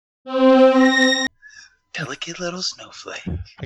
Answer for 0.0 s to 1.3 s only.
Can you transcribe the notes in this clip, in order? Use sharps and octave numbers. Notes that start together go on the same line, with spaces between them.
C4
A#6